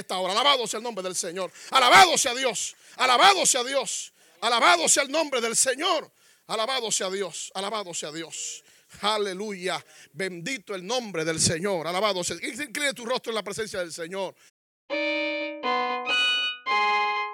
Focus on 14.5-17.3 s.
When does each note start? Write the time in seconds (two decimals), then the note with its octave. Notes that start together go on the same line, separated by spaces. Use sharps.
14.89 D#4 D5
15.63 B3 C6
16.05 D#6 F#6
16.66 G#4 C6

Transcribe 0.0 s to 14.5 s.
esta hora. Alabado sea el nombre del Señor. Alabado sea Dios. Alabado sea Dios. Alabado sea el nombre del Señor. Alabado sea Dios. Alabado sea Dios. Aleluya. Bendito el nombre del Señor. Alabado sea. Incline tu rostro en la presencia del Señor.